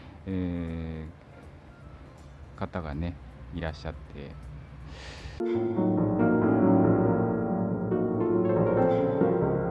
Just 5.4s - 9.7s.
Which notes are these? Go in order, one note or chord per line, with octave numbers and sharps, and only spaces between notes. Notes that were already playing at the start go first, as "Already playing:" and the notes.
Already playing: A#3 F4 A4
A2
F#3 D#4 F#4
A#1
A#3 D#4 F#4
A2
C#4
F#3
C#4 F4
A#1
A#3
A2
F#3
A#1
A#3 D#4 F#4
A2
F4 A4
F#3
C#5
A4 C5
A#1
A#4
C4 A4 C5
C#3
A4
F3 F#4 A#4
C#2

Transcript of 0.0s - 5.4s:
えー方がね、いらっしゃって、